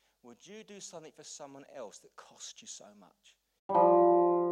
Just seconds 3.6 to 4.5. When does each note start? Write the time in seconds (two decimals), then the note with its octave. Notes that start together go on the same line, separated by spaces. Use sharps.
3.69 G3
3.74 F3